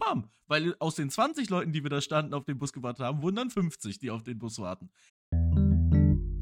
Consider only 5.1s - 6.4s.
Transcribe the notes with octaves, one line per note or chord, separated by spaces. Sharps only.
E2
D3 G3
E2
D3 G3 D4
G1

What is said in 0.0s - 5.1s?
kam, weil aus den 20 Leuten, die wir da standen, auf den Bus gewartet haben, wurden dann 50, die auf den Bus warten.